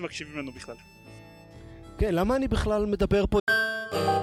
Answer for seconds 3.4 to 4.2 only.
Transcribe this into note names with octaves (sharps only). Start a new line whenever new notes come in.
A3 G6
G2 D#3 E3
G5